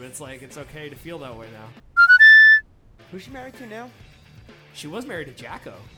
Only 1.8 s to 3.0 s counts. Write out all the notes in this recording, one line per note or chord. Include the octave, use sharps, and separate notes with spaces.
F6
F#6
A6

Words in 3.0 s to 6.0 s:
Who's she married to now? She was married to Jacko.